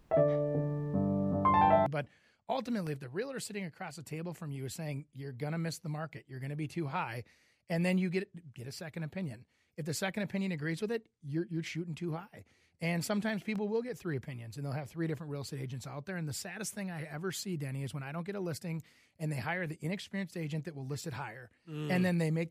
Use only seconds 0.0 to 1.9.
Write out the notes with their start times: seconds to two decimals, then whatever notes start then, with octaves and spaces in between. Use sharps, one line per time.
0.11 E5
0.16 D3 D5
0.55 D3
0.94 G2
1.32 G2
1.45 C6
1.54 A5
1.61 G5
1.70 E5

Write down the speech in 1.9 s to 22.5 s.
But ultimately, if the realtor sitting across the table from you is saying you're gonna miss the market, you're gonna be too high, and then you get get a second opinion. If the second opinion agrees with it, you're you're shooting too high. And sometimes people will get three opinions, and they'll have three different real estate agents out there. And the saddest thing I ever see, Denny, is when I don't get a listing, and they hire the inexperienced agent that will list it higher, and then they make